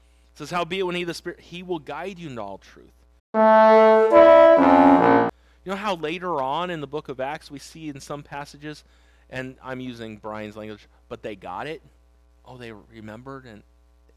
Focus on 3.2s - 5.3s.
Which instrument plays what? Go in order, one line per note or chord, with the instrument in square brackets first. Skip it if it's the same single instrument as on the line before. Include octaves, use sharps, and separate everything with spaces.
[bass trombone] A3
[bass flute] A4
[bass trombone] E4 [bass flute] D5
[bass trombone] F2 [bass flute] C#4
[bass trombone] A#1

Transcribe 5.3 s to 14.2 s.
You know how later on in the book of Acts we see in some passages, and I'm using Brian's language, but they got it? Oh, they remembered and